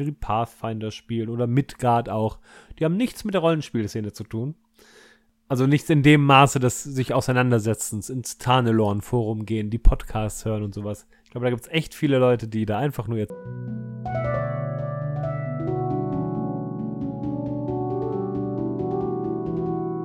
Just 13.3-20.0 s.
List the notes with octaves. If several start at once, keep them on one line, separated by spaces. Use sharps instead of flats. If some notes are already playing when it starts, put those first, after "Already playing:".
Already playing: F#3 B4
B2
A3
B2
F#5
B2 E5
D5
D3 C#5
D3
D3 D5
D3
F#5
B2 E5
B3
E4
B2 F#4
G3 D4
E3 C#4
A3
E3
A3
B2 C#4
B2 D4
B2 D4
B2 F#4
B2 G4
A4
G3 G4
B2 D4
B3 E4
E3 F#4
G4
A3 F#4
A3 E4
E3 E4
F#4
E3 E4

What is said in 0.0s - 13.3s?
die Pathfinder spielen oder Midgard auch. Die haben nichts mit der Rollenspielszene zu tun. Also nichts in dem Maße, dass sich auseinandersetzen, ins Tarnelorn-Forum gehen, die Podcasts hören und sowas. Ich glaube, da gibt es echt viele Leute, die da einfach nur ihr